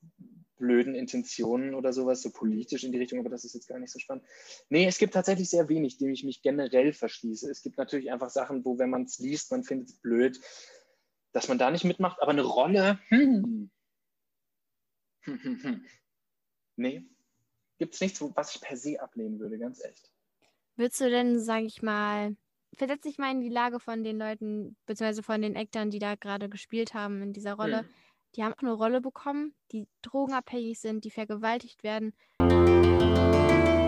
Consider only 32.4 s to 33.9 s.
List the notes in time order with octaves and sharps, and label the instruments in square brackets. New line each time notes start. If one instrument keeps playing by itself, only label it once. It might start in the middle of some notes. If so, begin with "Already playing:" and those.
Already playing: [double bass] F2 [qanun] F3 F4
[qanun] C4
G4
F3
[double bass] F2 [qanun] A3
[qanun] D4
D3
[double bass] E2 [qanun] E4
[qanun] A4